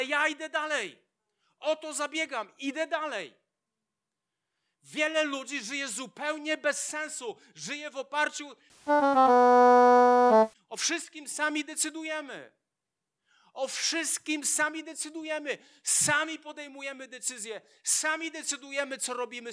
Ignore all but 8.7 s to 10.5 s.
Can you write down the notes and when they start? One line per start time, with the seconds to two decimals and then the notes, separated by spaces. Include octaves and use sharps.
8.88 D4
9.01 C#4
9.14 C4
9.27 B3
10.30 A3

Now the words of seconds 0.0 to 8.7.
ja idę dalej. O to zabiegam. Idę dalej. Wiele ludzi żyje zupełnie bez sensu. Żyje w oparciu